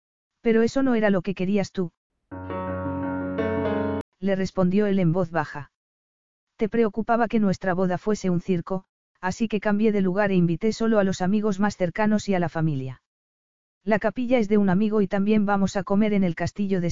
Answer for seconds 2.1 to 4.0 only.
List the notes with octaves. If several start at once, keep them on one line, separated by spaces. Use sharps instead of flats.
F#2
F#3
F#2
C#3
F#2
F#3
F#2 A3
C#3
G#3
F#2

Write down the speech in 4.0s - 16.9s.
le respondió él en voz baja. Te preocupaba que nuestra boda fuese un circo, así que cambié de lugar e invité solo a los amigos más cercanos y a la familia. La capilla es de un amigo y también vamos a comer en el castillo de